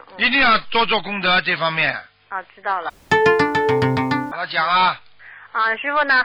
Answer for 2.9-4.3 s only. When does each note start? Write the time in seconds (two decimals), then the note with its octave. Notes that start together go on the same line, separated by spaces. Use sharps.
3.11 A4
3.26 F4
3.39 D4
3.55 A4
3.69 C3
3.82 C3
3.97 C3
4.11 D4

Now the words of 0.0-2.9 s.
嗯一定要多做功德这方面。啊，知道了。